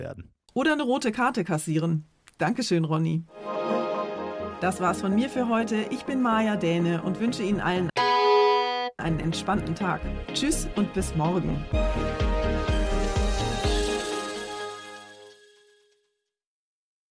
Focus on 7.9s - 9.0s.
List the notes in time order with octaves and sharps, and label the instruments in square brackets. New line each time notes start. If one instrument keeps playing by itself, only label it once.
[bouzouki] G#4 [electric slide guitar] B4 F#5 [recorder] B5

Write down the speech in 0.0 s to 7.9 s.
werden. Oder eine rote Karte kassieren. Dankeschön, Ronny. Das war's von mir für heute. Ich bin Maja Däne und wünsche Ihnen allen